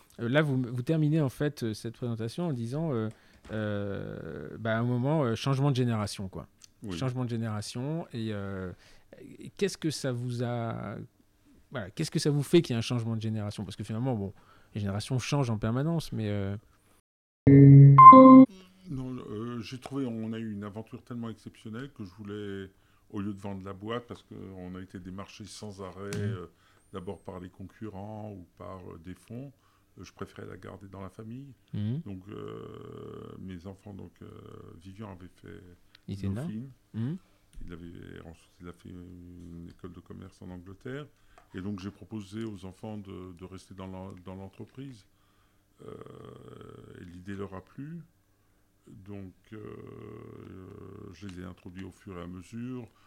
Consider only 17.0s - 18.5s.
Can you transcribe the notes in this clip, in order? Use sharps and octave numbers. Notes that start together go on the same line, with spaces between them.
C#3
C6
C4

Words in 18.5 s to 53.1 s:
Non, j'ai trouvé, on a eu une aventure tellement exceptionnelle que je voulais au lieu de vendre la boîte, parce qu'on a été démarché sans arrêt, mmh. euh, d'abord par les concurrents ou par euh, des fonds, euh, je préférais la garder dans la famille. Mmh. Donc, mes enfants, donc, Vivian avait fait il mmh. Il avait, ensuite, il a fait une école de commerce en Angleterre. Et donc, j'ai proposé aux enfants de, de rester dans l'entreprise. L'idée leur a plu. Donc, euh, je les ai introduits au fur et à mesure.